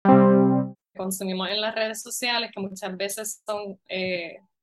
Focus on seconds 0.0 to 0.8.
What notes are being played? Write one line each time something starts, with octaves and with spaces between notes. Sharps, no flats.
C3 G3 C4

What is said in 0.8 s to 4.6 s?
consumimos en las redes sociales, que muchas veces son eh,